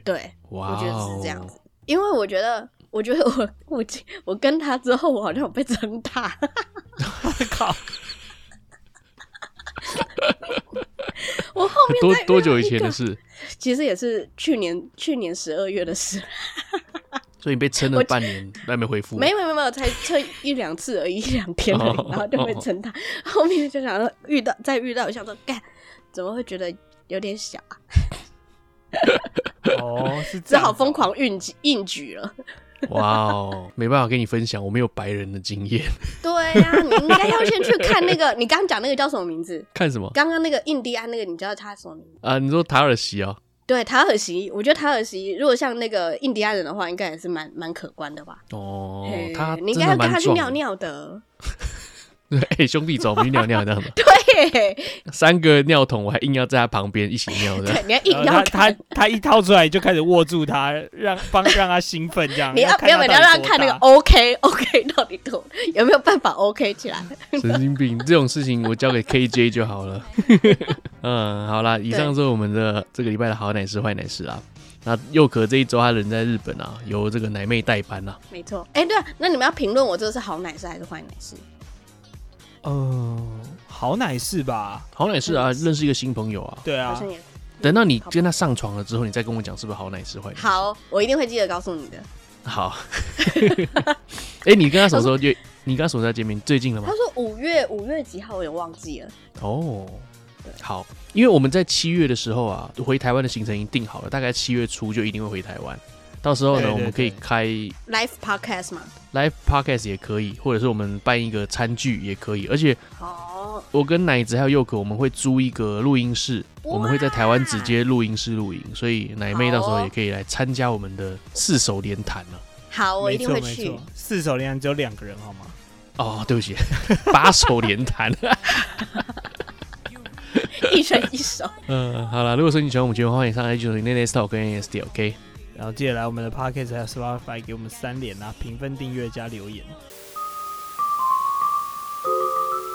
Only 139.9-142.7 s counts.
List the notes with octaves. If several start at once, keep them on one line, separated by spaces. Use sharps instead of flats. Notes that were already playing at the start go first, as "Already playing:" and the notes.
Already playing: G4 A#4 D5
D#6
D6
C6
C#6
D6
F#4 A4 C5 D#6
D6
D6
E6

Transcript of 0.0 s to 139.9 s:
对，哇 Wow，我觉得是这样子，因为我觉得，我觉得我我 我跟他之后，我好像有被撑大。我 靠！我后面多多久以前的事？其实也是去年去年十二月的事。所以你被撑了半年，还没回复？没有没有没有，才撑一两次而已，一两天而已，然后就被撑他。后面就想说遇到再遇到，想说干。怎么会觉得有点小啊？哦，是 只好疯狂硬举硬举了。哇哦，没办法跟你分享，我没有白人的经验。对呀、啊，你应该要先去看那个， 你刚刚讲那个叫什么名字？看什么？刚刚那个印第安那个，你知道他什么名字？啊，你说塔尔西哦？对，塔尔西。我觉得塔尔西如果像那个印第安人的话，应该也是蛮蛮可观的吧？哦，他你应该要跟他去尿尿的。对，欸、兄弟走，我们去尿尿这样子。对，三个尿桶，我还硬要在他旁边一起尿的。你要硬要他他，他一掏出来就开始握住他，让帮让他兴奋这样。你要不要你要让他看那个 OK OK 到底多 有没有办法 OK 起来？神经病，这种事情我交给 KJ 就好了。嗯，好啦，以上是我们的这个礼拜的好奶师坏奶师啦。那又可这一周他人在日本啊，由这个奶妹代班啊。没错，哎、欸，对啊，那你们要评论我这个是好奶师还是坏奶师？呃，好奶是吧？好奶是啊，认识一个新朋友啊。对啊，等到你跟他上床了之后，你再跟我讲是不是好奶是坏奶？好，我一定会记得告诉你的。好。哎、欸，你跟他什么时候就？你跟他什么时候见面？最近了吗？他说五月五月几号，我也忘记了。哦，好，因为我们在七月的时候啊，回台湾的行程已经定好了，大概七月初就一定会回台湾。到时候呢，对对对，我们可以开 live podcast 嘛？Live podcast 也可以，或者是我们办一个餐具也可以，而且我我跟奶子还有佑可，我们会租一个录音室，我们会在台湾直接录音室录音，所以奶妹到时候也可以来参加我们的四手联弹了。好，我一定会去。四手联弹只有两个人，好吗？哦，对不起，八手联弹。一人一首。嗯，好了，如果说你喜欢我们节目，欢迎上 iTunes、Nextdoor 跟 ASD，OK。然后记得来我们的 Podcast 还有 Spotify 给我们三连啊，评分、订阅加留言。